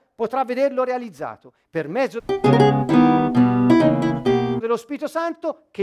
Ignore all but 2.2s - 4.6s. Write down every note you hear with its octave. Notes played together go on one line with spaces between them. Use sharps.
G4
C#3 G#3 B3 G#4
A#4
G#4
D#3 G3 B3 E4
B2 G3 B3
E4
C#3 E3 A#3 D#4
E4
B2 A#3 G4